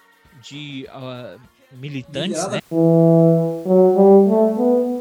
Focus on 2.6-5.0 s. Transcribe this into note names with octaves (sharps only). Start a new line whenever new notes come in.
E3
F#3
G3
A3
B3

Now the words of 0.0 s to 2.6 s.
de uh, militantes, Liderada né?